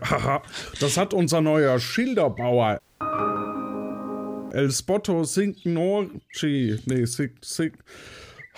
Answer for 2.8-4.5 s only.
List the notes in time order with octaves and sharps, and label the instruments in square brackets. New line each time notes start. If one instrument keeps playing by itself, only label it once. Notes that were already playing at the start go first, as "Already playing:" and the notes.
[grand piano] D#4 [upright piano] D#6
[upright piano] D6
[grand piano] G#3 [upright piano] D#6
[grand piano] G#3 [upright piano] D#6
[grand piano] C4
G#3
C4
G#3
G#4